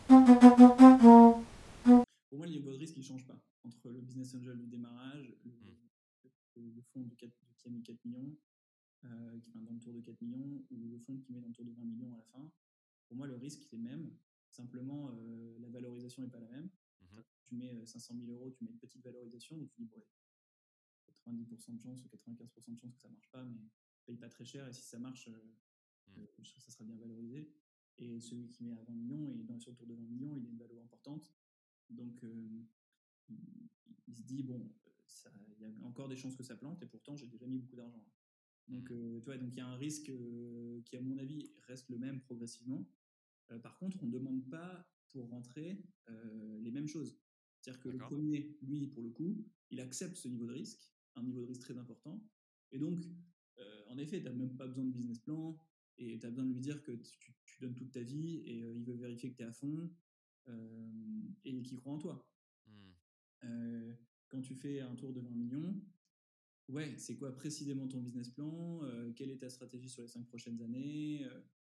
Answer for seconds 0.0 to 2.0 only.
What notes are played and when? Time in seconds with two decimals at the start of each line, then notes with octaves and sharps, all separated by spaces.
0.09 C4
0.26 B3
0.41 B3
0.58 B3
0.79 C4
1.00 A#3
1.86 B3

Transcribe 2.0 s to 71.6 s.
Pour moi, le niveau de risque, il ne change pas. Entre le business angel du démarrage, le, Mm. le- le fonds de 4, de- qui a mis 4 millions, euh, qui, enfin, dans le tour de 4 millions, ou le fonds qui met dans le tour de 20 millions à la fin, pour moi, le risque, il est le même. Simplement, euh, la valorisation n'est pas la même. Mhm. Tu mets euh, 500 000 euros, tu mets une petite valorisation, donc tu dis, bon, ouais, 90% de chance ou 95% de chance que ça marche pas, mais paye pas très cher, et si ça marche, euh, Mm. euh, je trouve que ça sera bien valorisé. Et celui qui met à 20 millions, et dans, sur le tour de 20 millions, il a une valeur importante. Donc, euh, il, il se dit, bon, euh, il y a encore des chances que ça plante, et pourtant, j'ai déjà mis beaucoup d'argent. Donc, euh, tu vois, donc il y a un risque euh, qui, à mon avis, reste le même progressivement. Euh, par contre, on ne demande pas pour rentrer euh, les mêmes choses. C'est-à-dire que le premier, lui, pour le coup, il accepte ce niveau de risque, un niveau de risque très important. Et donc, euh, en effet, tu n'as même pas besoin de business plan et tu as besoin de lui dire que tu, tu donnes toute ta vie et euh, il veut vérifier que tu es à fond euh, et qu'il croit en toi. Mm. Euh, quand tu fais un tour de 20 millions, ouais, c'est quoi précisément ton business plan? Quelle est ta stratégie sur les cinq prochaines années? Euh,